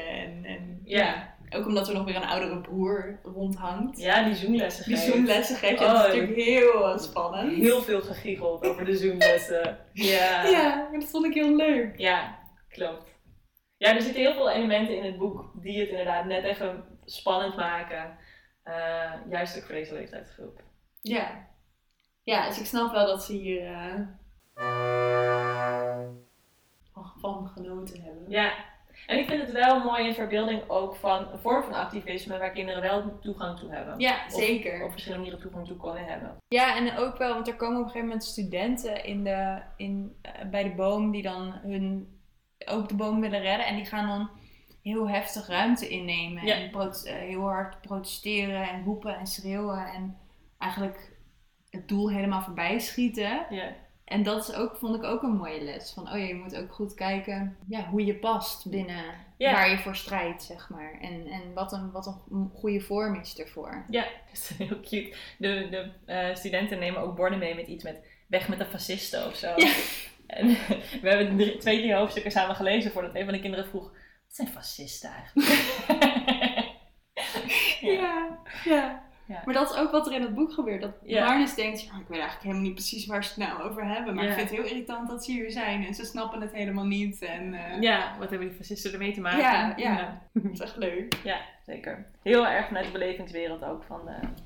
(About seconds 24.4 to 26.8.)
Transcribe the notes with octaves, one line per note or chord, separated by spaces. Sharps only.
B2 D5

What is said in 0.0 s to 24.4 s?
En, en Ja. ook omdat er nog weer een oudere broer rondhangt. Ja, die zoomlessen Die geeft. zoomlessen geeft, ja, Oh, dat is natuurlijk heel spannend. Heel veel gegiegeld over de zoomlessen. Ja. Ja, maar dat vond ik heel leuk. Ja, klopt. Ja, er zitten heel veel elementen in het boek die het inderdaad net even spannend maken. Eh, juist ook voor deze leeftijdsgroep. Ja. Ja, dus ik snap wel dat ze hier eh,